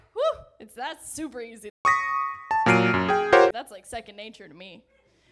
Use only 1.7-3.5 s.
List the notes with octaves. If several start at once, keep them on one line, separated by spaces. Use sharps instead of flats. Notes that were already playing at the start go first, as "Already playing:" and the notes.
C#6 D#6 A#6 B6
A5
A#2 F#3 F6 C7 D7 D#7
F#2
G#4 G5
F4 G4 A#4 C5 C#5 F#5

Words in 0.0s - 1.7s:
Whew, it's that's super easy.